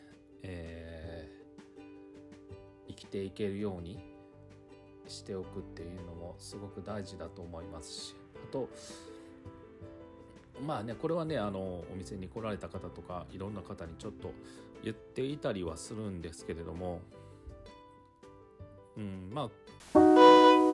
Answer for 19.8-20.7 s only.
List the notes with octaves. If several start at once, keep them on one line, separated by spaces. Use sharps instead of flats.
D#4 F#4
B4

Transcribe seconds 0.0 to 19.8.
えー、生きていけるようにしておくっていうのもすごく大事だと思いますしあとまあねこれはねあのお店に来られた方とかいろんな方にちょっと言っていたりはするんですけれどもうんまあ